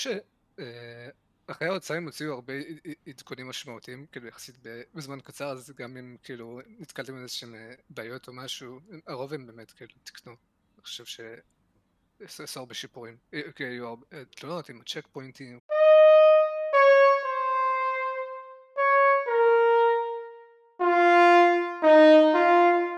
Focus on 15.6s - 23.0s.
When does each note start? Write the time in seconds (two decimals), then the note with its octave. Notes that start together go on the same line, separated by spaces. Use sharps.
15.71 D#5
16.73 C#5
17.25 C5
18.77 C#5
19.28 A#4
20.80 F4
21.82 D#4
22.34 F4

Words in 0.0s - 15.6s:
ש... אה, אחרי ההוצאה הם הוציאו הרבה עדכונים משמעותיים, כאילו יחסית בזמן קצר, אז גם אם כאילו נתקלתם עם איזשהם אה, בעיות או משהו, הרוב הם באמת כאילו תקנו. אני חושב ש... עשו הרבה שיפורים. כי היו הרבה תלונות עם הצ'ק פוינטים,